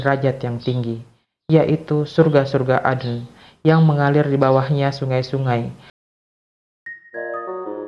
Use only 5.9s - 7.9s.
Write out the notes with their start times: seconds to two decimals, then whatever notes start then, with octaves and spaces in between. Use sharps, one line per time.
6.86 A#6
7.14 A#2 D5 D#5 G#6
7.34 D#6 A6
7.47 F#3
7.66 G#2 F4